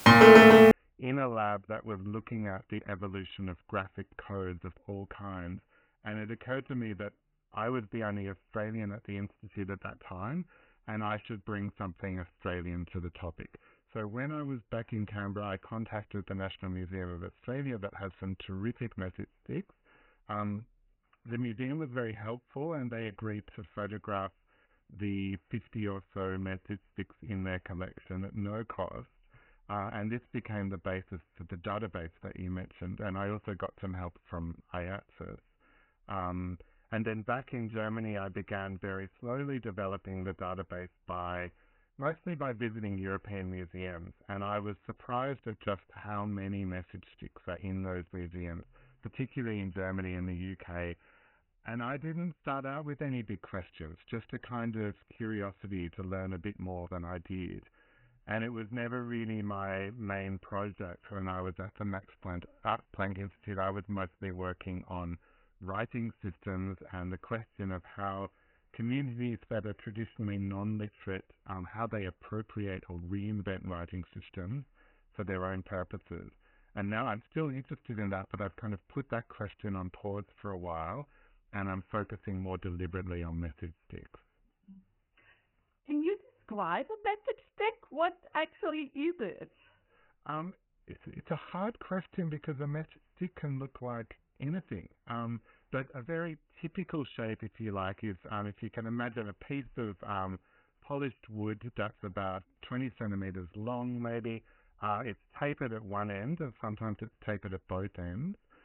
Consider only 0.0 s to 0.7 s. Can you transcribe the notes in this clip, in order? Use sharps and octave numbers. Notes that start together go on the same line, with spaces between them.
A#2 C6
A3
A3
A3